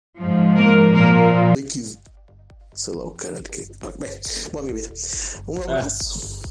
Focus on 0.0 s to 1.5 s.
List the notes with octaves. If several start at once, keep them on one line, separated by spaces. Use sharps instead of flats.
G#2 F3
A#3 A#4
A#2 F3 A#3 A#4